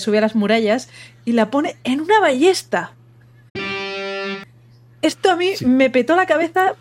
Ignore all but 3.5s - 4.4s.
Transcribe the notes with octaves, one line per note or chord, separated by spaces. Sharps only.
G4 D5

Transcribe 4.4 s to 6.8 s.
Esto a mí Sí. me petó la cabeza